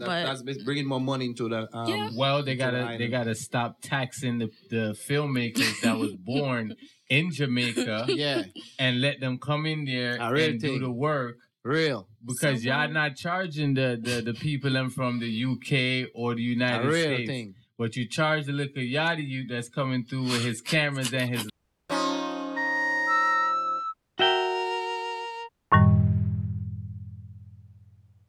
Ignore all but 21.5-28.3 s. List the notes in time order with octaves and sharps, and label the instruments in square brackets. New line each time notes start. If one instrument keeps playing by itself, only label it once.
[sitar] F3 C#4 D#4
[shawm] A#5
[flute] E6
[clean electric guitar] F#4 E5 G5 [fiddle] A#4
[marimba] F#2 A2 D#3 G3